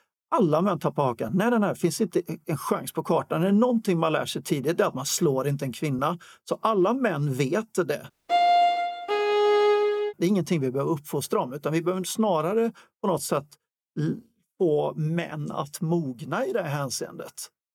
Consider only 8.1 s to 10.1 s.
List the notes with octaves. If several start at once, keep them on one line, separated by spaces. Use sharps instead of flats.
F5
G#4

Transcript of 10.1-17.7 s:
Det är ingenting vi behöver uppfostra om, utan vi behöver snarare på något sätt få män att mogna i det här hänseendet.